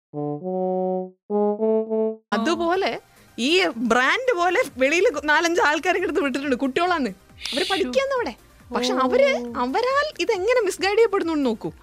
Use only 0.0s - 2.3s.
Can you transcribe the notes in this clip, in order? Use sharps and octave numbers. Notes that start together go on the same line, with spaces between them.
D3
F#3
G#3
A3
A3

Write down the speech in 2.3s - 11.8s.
അതുപോലെ ഈ ബ്രാൻഡ് പോലെ വെളിയിൽ നാലഞ്ച് ആൾക്കാരെ എടുത്ത് വിട്ടിട്ടുണ്ട്. കുട്ടികളാന്ന്. അവർ പഠിക്കാന്ന് അവിടെ പക്ഷെ അവർ അവരാൽ ഇതെങ്ങനെ മിസ്ഗൈഡ് ചെയ്യപ്പെടുന്നു നോക്കൂ.